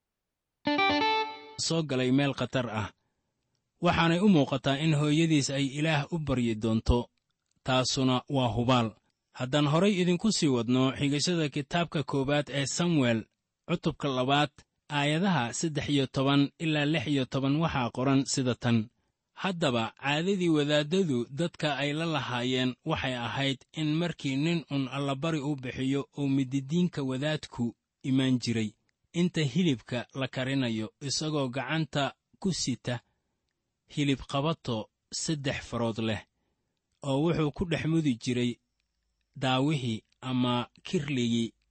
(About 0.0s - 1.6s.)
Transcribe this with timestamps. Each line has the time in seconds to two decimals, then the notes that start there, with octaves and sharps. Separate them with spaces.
0.67 D4
0.78 G4
0.90 D4
1.01 A4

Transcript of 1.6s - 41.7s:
soo galay meel khatar ah waxaanay u muuqataa in hooyadiis ay ilaah u baryi doonto taasuna waa hubaal. Haddaan horay idinku sii wadno xigashada kitaabka koowaad ee samuel cutubka labaad aayadaha saddex iyo toban ilaa lix iyo toban waxaa qoran sida tan. Haddaba caadadii wadaaddadu dadka ay la lahaayeen waxay ahayd in markii nin un allabari u bixiyo uu mididiinka wadaadku imaan jiray. Inta hilibka la karinayo isagoo gacanta ku sita hilib qabato saddex farood leh oo wuxuu ku dhex mudi jiray daawihii ama kirligii